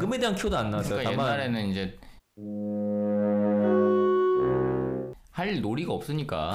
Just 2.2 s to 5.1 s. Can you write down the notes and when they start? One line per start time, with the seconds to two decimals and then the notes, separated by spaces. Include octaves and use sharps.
2.37 G#2
3.60 F#4
4.36 C2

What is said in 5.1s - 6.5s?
할 놀이가 없으니까